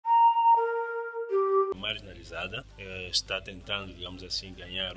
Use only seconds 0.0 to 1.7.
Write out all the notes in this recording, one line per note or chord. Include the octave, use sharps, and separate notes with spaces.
A#5
A#4
G4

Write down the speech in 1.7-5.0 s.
marginalizada, é, está tentando, digamos assim, ganhar